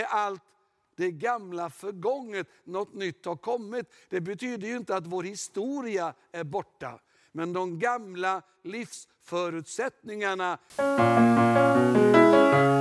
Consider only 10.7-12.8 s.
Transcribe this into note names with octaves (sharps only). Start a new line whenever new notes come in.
C#4
A#2
A#3
A#2
C#4
B2
G#3
E4
C#4
C#3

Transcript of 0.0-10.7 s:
allt det gamla förgånget, något nytt har kommit. Det betyder ju inte att vår historia är borta. Men de gamla livsförutsättningarna